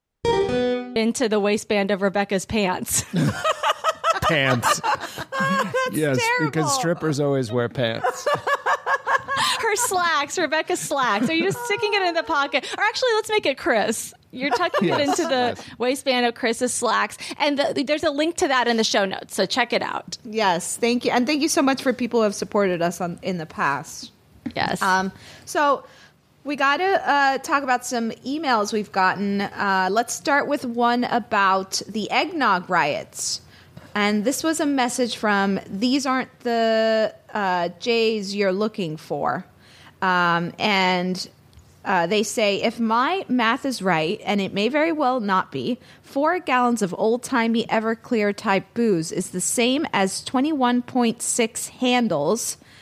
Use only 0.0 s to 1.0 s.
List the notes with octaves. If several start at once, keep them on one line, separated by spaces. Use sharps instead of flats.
A#4
G4
C#4
B3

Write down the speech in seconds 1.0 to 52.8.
into the waistband of rebecca's pants Pants. yes, terrible. because strippers always wear pants. her slacks rebecca's slacks are you just sticking it in the pocket or actually let's make it chris you're tucking it into the yes. waistband of chris's slacks and the, there's a link to that in the show notes so check it out yes, thank you, and thank you so much for people who have supported us on in the past. yes Um, so we got to uh, talk about some emails we've gotten. Uh, let's start with one about the eggnog riots. And this was a message from These Aren't the uh, J's You're Looking For. Um, and uh, they say, if my math is right, and it may very well not be, four gallons of old timey Everclear type booze is the same as 21.6 handles